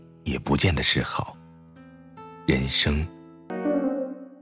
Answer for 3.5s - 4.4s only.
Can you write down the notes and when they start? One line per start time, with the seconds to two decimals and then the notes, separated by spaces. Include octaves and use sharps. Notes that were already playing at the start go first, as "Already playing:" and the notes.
Already playing: F#3 A#3 D#4 F#4
3.65 D4
3.74 C#4
3.83 C4